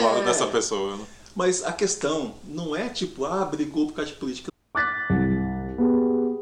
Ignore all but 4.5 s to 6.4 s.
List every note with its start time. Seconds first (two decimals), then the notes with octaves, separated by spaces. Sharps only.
4.75 D6 F#6 A6 B6
5.10 C2
5.78 B3 G4 G#4